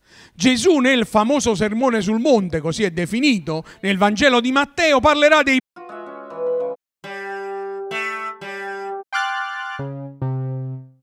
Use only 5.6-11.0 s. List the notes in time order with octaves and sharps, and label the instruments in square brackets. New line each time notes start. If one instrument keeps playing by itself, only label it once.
[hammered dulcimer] F4 F#4
G#3 F#4 E5
C#4
E3
B5
C#3
[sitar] G3
A3
G3
[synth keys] G5 C6 D6 F6 F#6 A6
C#3
C3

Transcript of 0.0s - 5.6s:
Gesù nel famoso sermone sul monte, così è definito, nel Vangelo di Matteo, parlerà dei